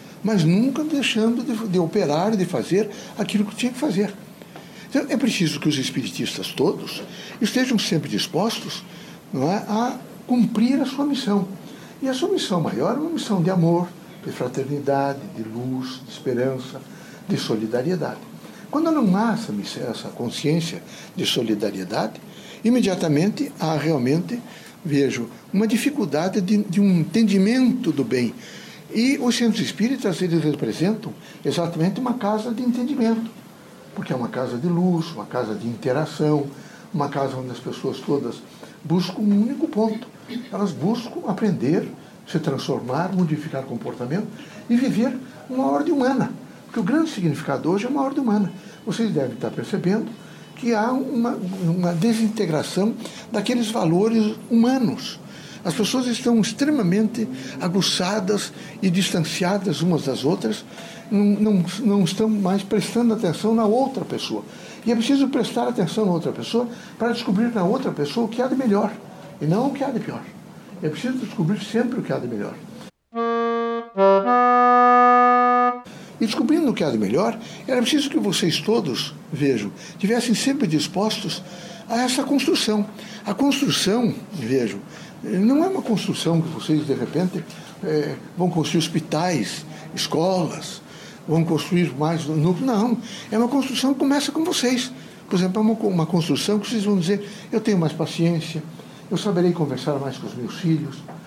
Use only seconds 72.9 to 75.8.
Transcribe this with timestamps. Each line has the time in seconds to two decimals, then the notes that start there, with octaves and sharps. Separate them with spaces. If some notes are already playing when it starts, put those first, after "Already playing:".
73.15 A#3
73.97 G3
74.25 B3